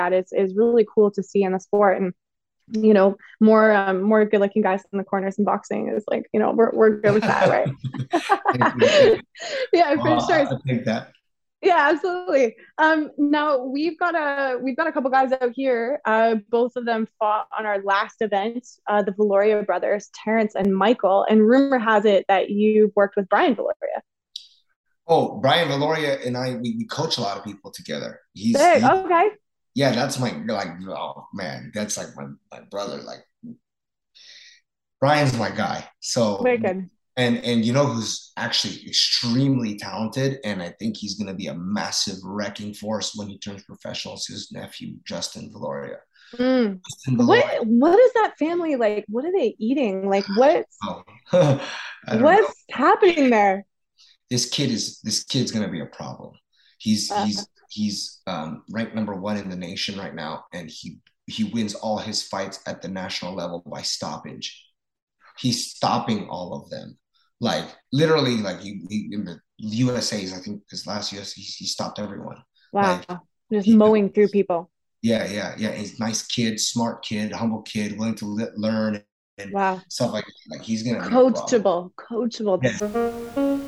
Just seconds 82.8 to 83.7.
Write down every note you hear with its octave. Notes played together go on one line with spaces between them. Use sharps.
G#3
A#3
C#4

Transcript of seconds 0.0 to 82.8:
that is is really cool to see in the sport and. You know, more um, more good looking guys in the corners in boxing is like, you know, we're, we're good with that, right? yeah, for Wow, sure. I think that Yeah, absolutely. Um, now we've got a we've got a couple guys out here. Uh, both of them fought on our last event. Uh, the Viloria brothers, Terrence and Michael. And rumor has it that you've worked with Brian Viloria. Oh, Brian Viloria and I, we, we coach a lot of people together. He's, he- Okay. Yeah, that's my like. Oh man, that's like my my brother. Like Brian's my guy. So and and you know who's actually extremely talented, and I think he's going to be a massive wrecking force when he turns professional. It's his nephew Justin Viloria. Mm. Justin Viloria. What what is that family like? What are they eating? Like what's Oh, know. what's happening there? this kid is this kid's gonna be a problem. He's Uh. he's he's um, ranked number one in the nation right now, and he he wins all his fights at the national level by stoppage. He's stopping all of them, like literally, like he, he in the USA's. I think his last US, he, he stopped everyone. Wow. Like- Just mowing through people. Yeah, yeah, yeah. He's a nice kid, smart kid, humble kid, willing to le- learn and Wow. stuff like like he's gonna coachable coachable Yes.